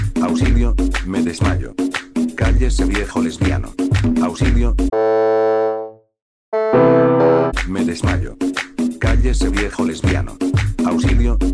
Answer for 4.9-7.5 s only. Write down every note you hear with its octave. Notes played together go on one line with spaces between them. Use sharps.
A2
A3
C3 E3 B3
E2